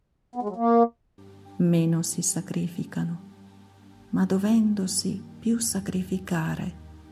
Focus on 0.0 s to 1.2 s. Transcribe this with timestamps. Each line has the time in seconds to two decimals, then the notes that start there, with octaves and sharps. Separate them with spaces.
0.36 B3
0.42 G#3
0.49 F#3
0.56 A#3